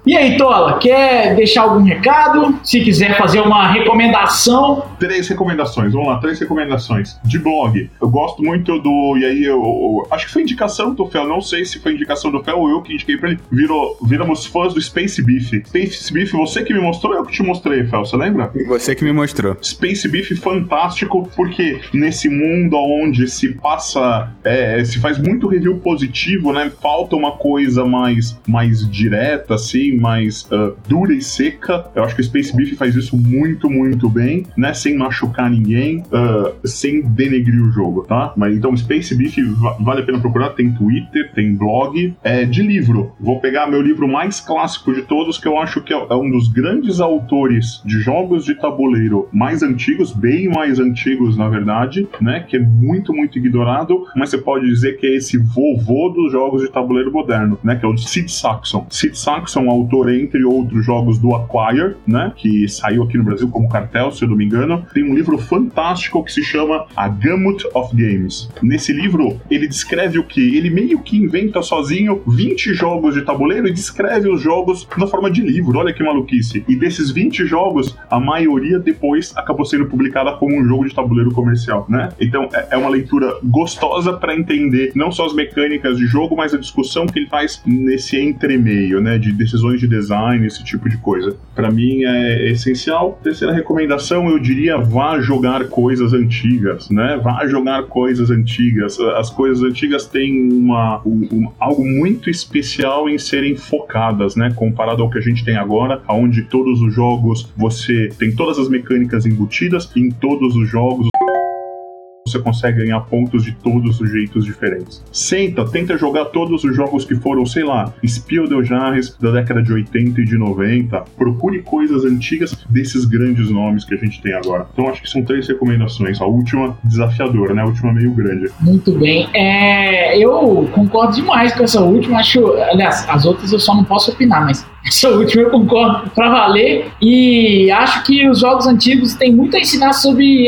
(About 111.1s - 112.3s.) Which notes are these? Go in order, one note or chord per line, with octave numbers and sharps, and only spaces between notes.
G5
F#4
C#5
F5